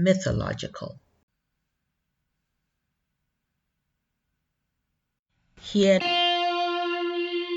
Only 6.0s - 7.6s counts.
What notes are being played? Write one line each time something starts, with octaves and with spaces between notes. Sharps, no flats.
F4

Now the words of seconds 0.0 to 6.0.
mythological. Here